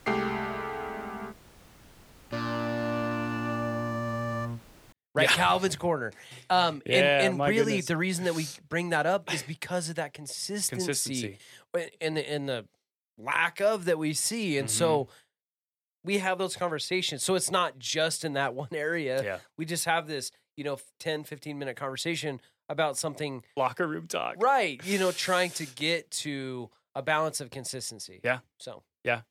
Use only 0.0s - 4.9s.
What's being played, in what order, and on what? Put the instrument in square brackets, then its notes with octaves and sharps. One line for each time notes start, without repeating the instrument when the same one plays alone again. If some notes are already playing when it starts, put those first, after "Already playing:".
[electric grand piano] C2 G#3 A3 G4 C7
[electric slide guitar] A#2 [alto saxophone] D4 [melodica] D5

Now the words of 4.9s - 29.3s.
right? Yeah. Calvin's corner, um, Yeah, and, and really goodness. the reason that we bring that up is because of that consistency, Consistency. and the and the lack of that we see, and Mm-hmm. so we have those conversations. So it's not just in that one area. Yeah. We just have this, you know, 10, 15 minute conversation about something Locker room talk. Right. You know, trying to get to a balance of consistency. Yeah. So